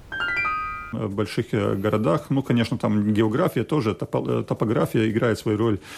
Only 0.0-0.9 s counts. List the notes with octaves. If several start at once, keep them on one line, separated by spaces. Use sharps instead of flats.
G6
F6
B6
D7
D#6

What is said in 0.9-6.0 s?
в больших э, городах. Ну, конечно, там география тоже, топография играет свою роль.